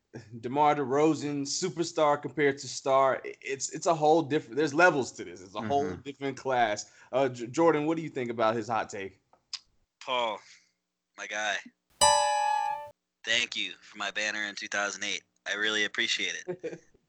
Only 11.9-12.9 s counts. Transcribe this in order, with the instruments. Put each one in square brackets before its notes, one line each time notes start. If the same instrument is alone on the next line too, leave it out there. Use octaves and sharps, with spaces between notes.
[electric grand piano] D5 A5 [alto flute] G#5 [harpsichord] B5